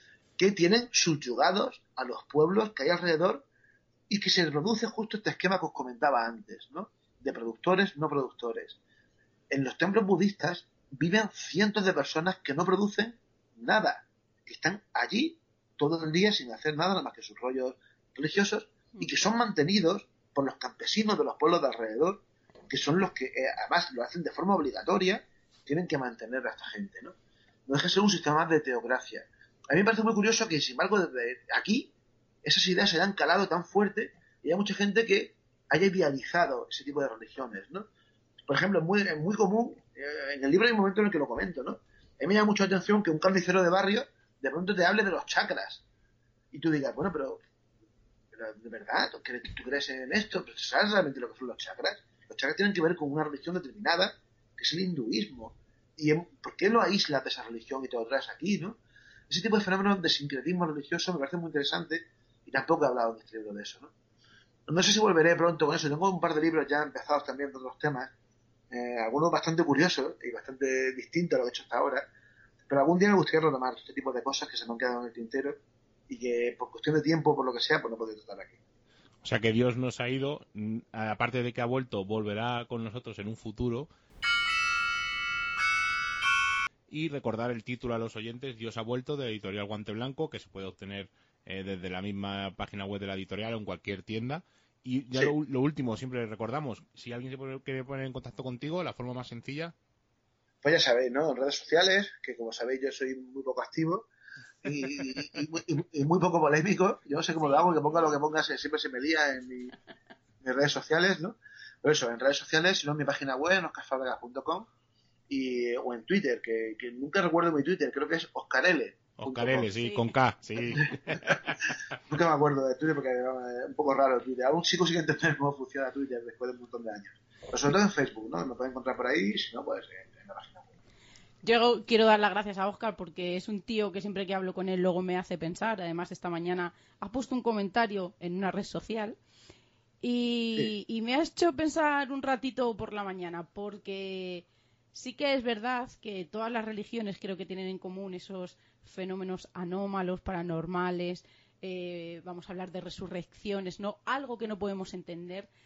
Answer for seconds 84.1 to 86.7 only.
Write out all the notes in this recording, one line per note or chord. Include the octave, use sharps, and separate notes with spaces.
D6 F6 G#6 A#6 C#7 F#7
E6 B6 E7
D6 E6 F#6 G#6 C#7 E7
C#6 F6 F#6 D7 E7 G7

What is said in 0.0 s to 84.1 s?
que tienen subyugados a los pueblos que hay alrededor y que se reproduce justo este esquema que os comentaba antes, ¿no? De productores, no productores. En los templos budistas viven cientos de personas que no producen nada, que están allí todo el día sin hacer nada, nada más que sus rollos religiosos, y que son mantenidos por los campesinos de los pueblos de alrededor, que son los que eh, además lo hacen de forma obligatoria, tienen que mantener a esta gente, ¿no? No deja de ser un sistema de teocracia. A mí me parece muy curioso que, sin embargo, desde aquí, esas ideas se hayan calado tan fuerte y hay mucha gente que haya idealizado ese tipo de religiones, ¿no? Por ejemplo, es muy, muy común, eh, en el libro hay un momento en el que lo comento, ¿no? A mí me llama mucho la atención que un carnicero de barrio de pronto te hable de los chakras. Y tú digas, bueno, pero pero de verdad, ¿tú crees, ¿tú crees en esto? ¿Pero sabes realmente lo que son los chakras? Los chakras tienen que ver con una religión determinada, que es el hinduismo. ¿Y en, por qué lo aíslas de esa religión y te lo traes aquí, no? Ese tipo de fenómenos de sincretismo religioso me parece muy interesante y tampoco he hablado en este libro de eso, ¿no? No sé si volveré pronto con eso. Tengo un par de libros ya empezados también de otros temas, eh, algunos bastante curiosos y bastante distintos a lo que he hecho hasta ahora, pero algún día me gustaría retomar este tipo de cosas que se me han quedado en el tintero y que por cuestión de tiempo, por lo que sea, pues no puede estar aquí. O sea que Dios nos ha ido, aparte de que ha vuelto, volverá con nosotros en un futuro